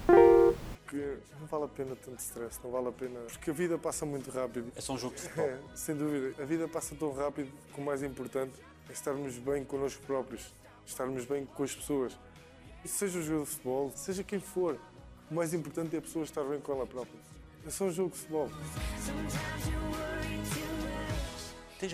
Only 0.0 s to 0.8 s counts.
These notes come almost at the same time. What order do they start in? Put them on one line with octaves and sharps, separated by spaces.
F4 G4 A#4